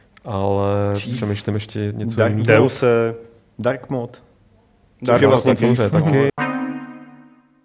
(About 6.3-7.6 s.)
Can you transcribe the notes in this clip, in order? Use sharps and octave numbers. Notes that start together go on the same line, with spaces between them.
D3 B3 C4 D#4